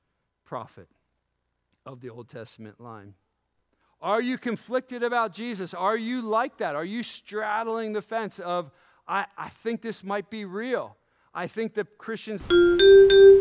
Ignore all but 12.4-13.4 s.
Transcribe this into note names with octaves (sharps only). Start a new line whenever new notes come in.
F4
G4
G4